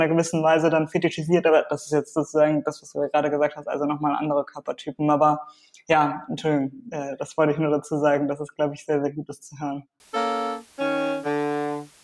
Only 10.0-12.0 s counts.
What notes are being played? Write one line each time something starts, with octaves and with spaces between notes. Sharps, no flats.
A#3 C#4 A4
D#3 C#4
D3